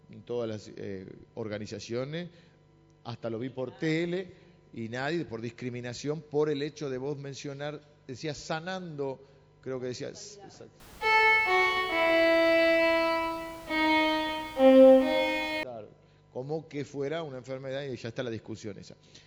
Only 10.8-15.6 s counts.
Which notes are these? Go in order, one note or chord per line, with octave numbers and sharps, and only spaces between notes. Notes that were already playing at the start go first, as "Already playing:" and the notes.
A4
F#4
E4
D#4
C4
D#4